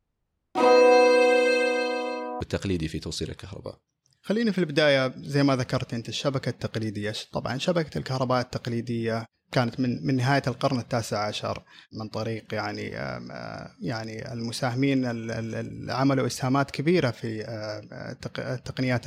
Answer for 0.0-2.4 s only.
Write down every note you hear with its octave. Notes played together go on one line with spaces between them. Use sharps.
B3 D#4 F#4 C5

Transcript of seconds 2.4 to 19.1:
التقليدي في توصيل الكهرباء؟ خليني في البداية زي ما ذكرت أنت الشبكة التقليدية. طبعا شبكة الكهرباء التقليدية كانت من من نهاية القرن التاسع عشر من طريق يعني يعني المساهمين اللي عملوا إسهامات كبيرة في تقنيات